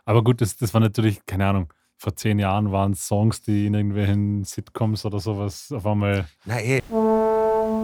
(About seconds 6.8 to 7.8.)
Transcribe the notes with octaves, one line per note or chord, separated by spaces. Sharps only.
A3